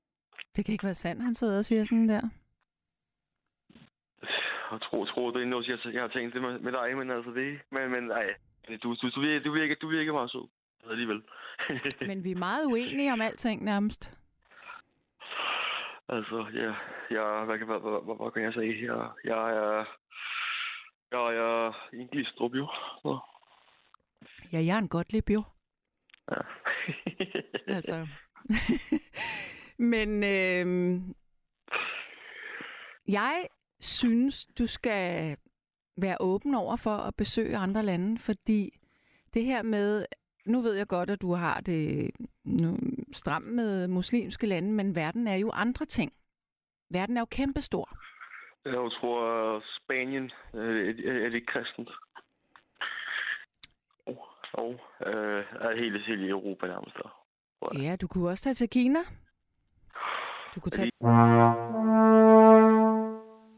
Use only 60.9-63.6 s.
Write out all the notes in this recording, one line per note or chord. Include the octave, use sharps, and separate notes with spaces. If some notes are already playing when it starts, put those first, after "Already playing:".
A#2
A3